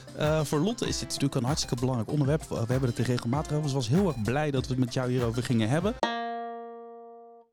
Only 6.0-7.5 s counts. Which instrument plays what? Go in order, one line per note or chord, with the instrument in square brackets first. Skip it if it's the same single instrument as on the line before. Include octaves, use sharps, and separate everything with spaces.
[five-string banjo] A#3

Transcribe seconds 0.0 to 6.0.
Uh, voor Lotte is dit natuurlijk een hartstikke belangrijk onderwerp. We hebben het er regelmatig over. Ze was heel erg blij dat we het met jou hierover gingen hebben.